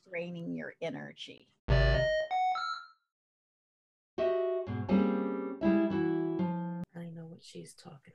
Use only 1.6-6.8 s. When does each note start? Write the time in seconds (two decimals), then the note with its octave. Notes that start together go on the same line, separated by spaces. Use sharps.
1.68 G#1 C3 D5
1.94 D#5
2.31 F#5
2.55 E6 F6
4.18 F#4 G4 D#5 E5
4.67 G#2 B2
4.89 G3 A#3 C4 C#4 F4 G#4
5.61 G3 G#3 E4 E5
5.90 E3 E4 F#4
6.39 F3